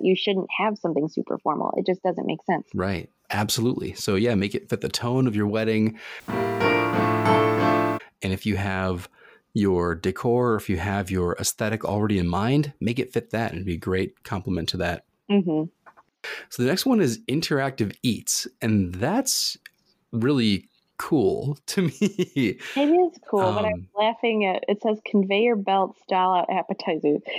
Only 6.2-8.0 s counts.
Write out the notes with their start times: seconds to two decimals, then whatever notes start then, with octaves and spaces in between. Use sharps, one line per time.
6.28 A2 G3 A#3
6.60 A2 F3 A3 D4 A#4
6.93 A2 F3 A3 D4
7.25 A2 F3 A3 D4 A4
7.57 A2 F3 A3 D4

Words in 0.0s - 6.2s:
You shouldn't have something super formal. It just doesn't make sense. Right. Absolutely. So yeah, make it fit the tone of your wedding.